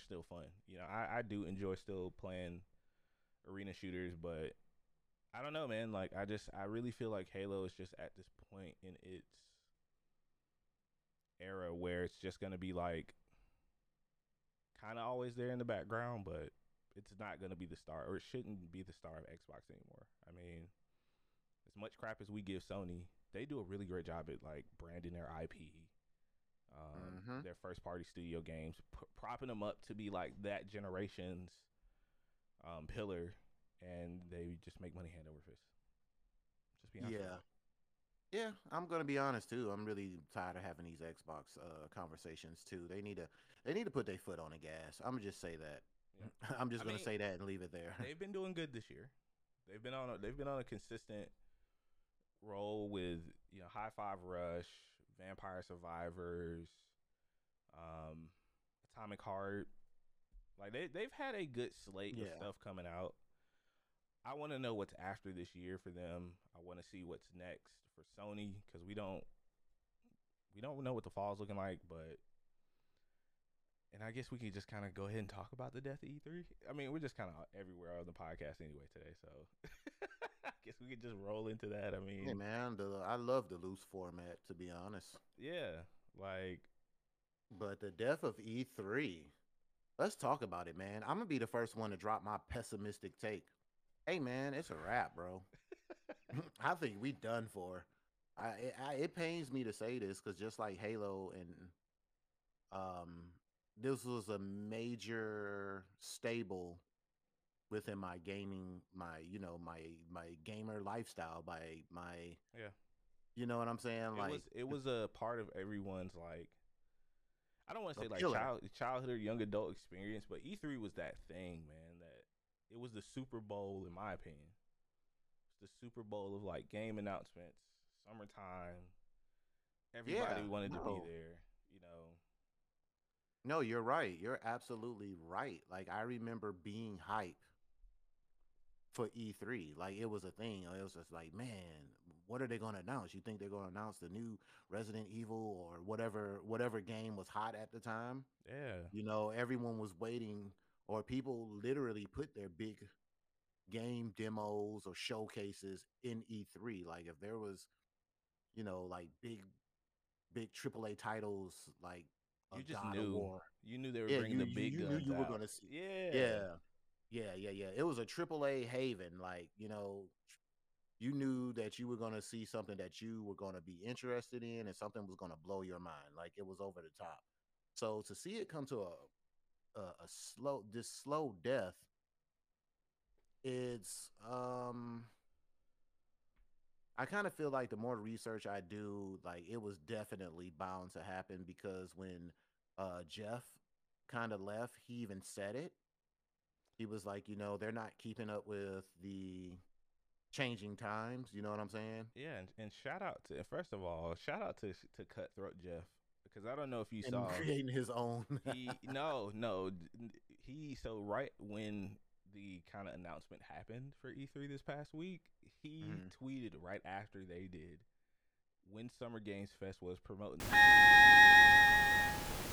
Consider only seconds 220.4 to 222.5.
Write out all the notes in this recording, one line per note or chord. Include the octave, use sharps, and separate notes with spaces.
G#5 A#6